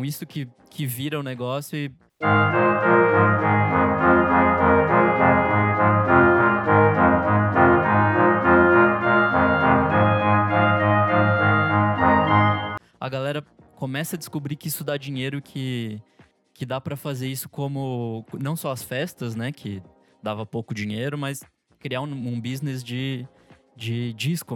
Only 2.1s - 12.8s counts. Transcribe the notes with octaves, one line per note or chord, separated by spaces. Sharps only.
G#2 D#3 G#3 F5
A#2 G#3 C5
A#2 F3 G#3 A#4
G#2 F3 G#3
G#2 D#3 G#3 G#4
F2 D#3 G#3
F2 F3 G#3 F4
F2 F3 G#3 G#4
F2 D#3 G#3 A#4
A#2 F3 G#3 G#4
F2 C3 F3 G#3
G#2 G#3
G#2 F3 G#3
F2 C3 G#3 F4
A#2 G#3
G#2 D#3 G#3 A#4
F2 F3 G#3
G#2 G#3
F2 C3 D#3 G#3 F4
G#2 G#3 D#4
A#2 F3 G#3
F2 F3 G#3 F4
A#2 G#3
A#2 G#3 F5
F2 D#3 G#3
F2 C3 D#3 G#3
G#2 F3 G#3 G#5
G#2 G#3
G#2 F3 G#3 F5
G#2 G#3 D#5
G#2 F3 G#3 F5
G#2 D#3 G#3
G#2 G#3
F2 D#3 G#3 A#5
G#2 G#3 C6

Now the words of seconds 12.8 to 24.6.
a galera começa a descobrir que isso dá dinheiro, que, que dá para fazer isso como não só as festas, né, que dava pouco dinheiro, mas criar um, um business de, de disco